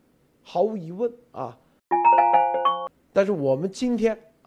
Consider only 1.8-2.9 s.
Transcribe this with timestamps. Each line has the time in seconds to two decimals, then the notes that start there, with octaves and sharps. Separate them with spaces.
1.91 F4 G#5
2.05 A#5
2.12 C5
2.18 F5 G#5
2.33 C5 F5 G#5
2.54 C5
2.65 C#6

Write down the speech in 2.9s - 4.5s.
但是我们今天。